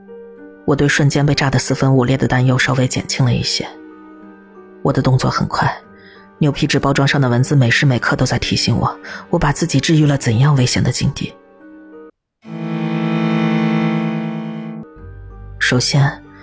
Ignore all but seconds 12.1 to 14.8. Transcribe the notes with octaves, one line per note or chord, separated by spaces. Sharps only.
D#3 E3 A3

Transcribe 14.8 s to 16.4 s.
首先，